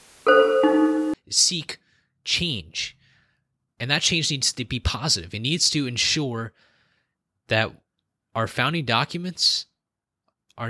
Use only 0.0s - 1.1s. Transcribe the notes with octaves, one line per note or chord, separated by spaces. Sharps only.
A4 C5
D#4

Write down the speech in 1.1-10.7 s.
seek change. And that change needs to be positive. It needs to ensure that our founding documents are